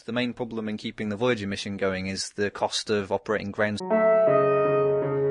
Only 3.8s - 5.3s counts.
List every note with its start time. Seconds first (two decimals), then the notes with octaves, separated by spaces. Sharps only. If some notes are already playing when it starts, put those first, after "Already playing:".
Already playing: F#3
3.90 A3 E5
4.27 C#3 D#5
4.65 C#3
5.02 C#3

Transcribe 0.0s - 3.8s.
The main problem in keeping the Voyager mission going is the cost of operating ground